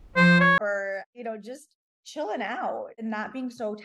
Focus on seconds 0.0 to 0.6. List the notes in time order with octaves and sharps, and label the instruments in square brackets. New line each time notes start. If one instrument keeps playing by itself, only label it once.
[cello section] F3 [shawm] C5
[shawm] C#5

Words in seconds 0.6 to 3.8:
or, you know, just chilling out and not being so